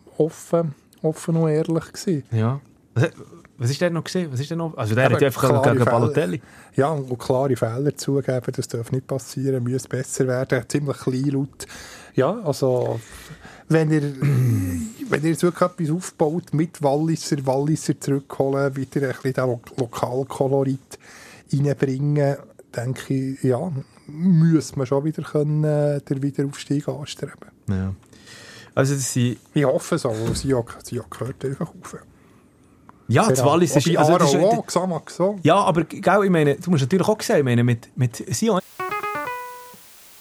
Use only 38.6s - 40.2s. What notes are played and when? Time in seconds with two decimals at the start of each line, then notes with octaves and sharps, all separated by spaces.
38.80 F#4
38.91 G#4
39.03 G#4
39.15 D4
39.27 B4